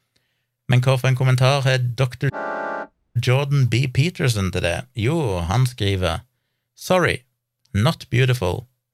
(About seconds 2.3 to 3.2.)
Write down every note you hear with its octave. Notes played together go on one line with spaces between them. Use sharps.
F3 G#3 A3 C#4 D4 G4